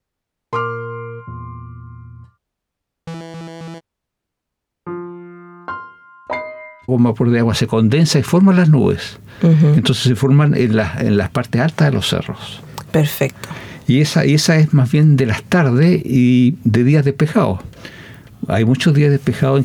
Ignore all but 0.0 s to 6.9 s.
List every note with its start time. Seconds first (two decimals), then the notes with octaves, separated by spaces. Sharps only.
0.53 A#2 A#4 C6 D6 F6
1.27 E2 A#2
3.07 E3
4.86 F3
5.68 C6 F6
6.30 D#5 B5 C7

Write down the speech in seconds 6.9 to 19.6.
con vapor de agua, se condensa y forma las nubes. Entonces se forman en, en las partes altas de los cerros. Perfecto. Y esa, y esa es más bien de las tardes y de días despejados. Hay muchos días despejados en